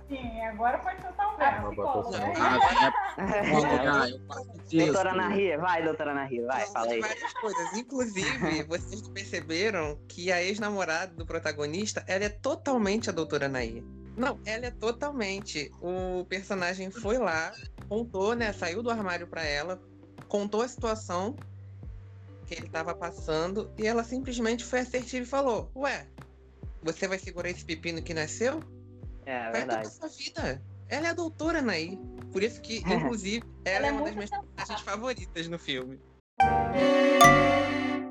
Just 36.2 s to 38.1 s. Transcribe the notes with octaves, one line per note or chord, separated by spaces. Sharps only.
D2 G2 A#3 G5
C4 D4 F#4 C#5
G1 F5 D6 B6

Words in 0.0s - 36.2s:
Sim, agora pode soltar o verbo. psicóloga. Ah, eu doutora Nahi, vai, doutora Nahi, vai, fala aí. várias coisas. Inclusive, vocês perceberam que a ex-namorada do protagonista, ela é totalmente a doutora Nair. Não, ela é totalmente. O personagem foi lá, contou, né? Saiu do armário pra ela, contou a situação que ele tava passando e ela simplesmente foi assertiva e falou: Ué, você vai segurar esse pepino que nasceu? É, Vai verdade. sua vida. Ela é a doutora Nair. Por isso que, inclusive, ela, Ela é é uma das minhas personagens favoritas no filme.